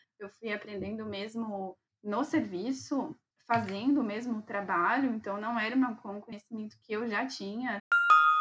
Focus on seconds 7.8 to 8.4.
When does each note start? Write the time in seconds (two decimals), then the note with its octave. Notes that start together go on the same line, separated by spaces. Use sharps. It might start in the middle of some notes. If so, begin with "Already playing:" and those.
7.92 F6
8.10 D#6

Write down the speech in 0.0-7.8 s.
eu fui aprendendo mesmo no serviço fazendo o mesmo trabalho, então não era uma, um conhecimento que eu já tinha.